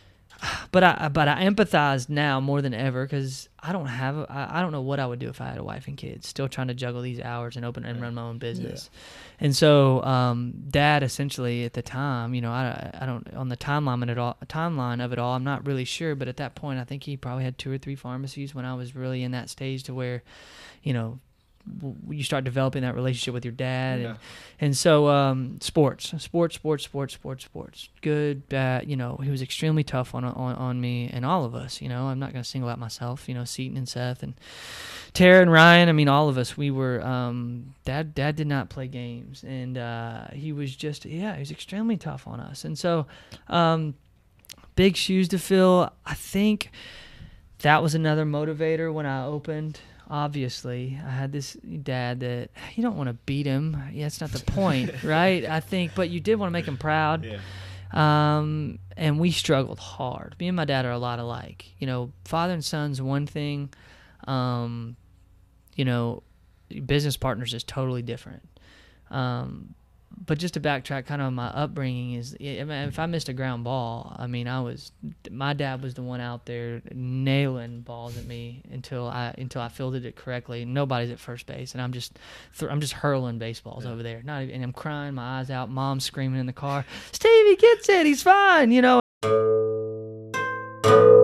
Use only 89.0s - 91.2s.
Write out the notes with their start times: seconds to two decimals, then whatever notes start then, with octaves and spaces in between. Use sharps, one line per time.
89.23 A2
90.34 C5
90.84 A2 F3 B3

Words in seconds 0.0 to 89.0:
but I but I empathize now more than ever because I don't have a, I, don't know what I would do if I had a wife and kids. Still trying to juggle these hours and open and run my own business. And so, um, Dad essentially at the time, you know, I, I don't on the timeline of it all timeline of it all. I'm not really sure, but at that point, I think he probably had two or three pharmacies when I was really in that stage to where, you know, you start developing that relationship with your dad and and so um, sports, sports, sports, sports, sports, sports. Good, bad. You know, he was extremely tough on on, on me and all of us. You know, I'm not going to single out myself. You know, Seaton and Seth and Tara and Ryan. I mean, all of us. We were. Um, dad. Dad did not play games, and uh, he was just. Yeah, he was extremely tough on us. And so, um, big shoes to fill. I think that was another motivator when I opened. Obviously, I had this dad that you don't want to beat him. Yeah, that's not the point, right? I think, but you did want to make him proud. Yeah. Um, and we struggled hard. Me and my dad are a lot alike. You know, father and son's one thing. Um, you know, business partners is totally different. Um, but just to backtrack, kind of my upbringing is, I mean, if I missed a ground ball, I mean, I was, my dad was the one out there nailing balls at me until I until I fielded it correctly. Nobody's at first base, and I'm just, I'm just hurling baseballs over there. Not even, and I'm crying my eyes out. Mom's screaming in the car, Stevie gets it, he's fine, you know.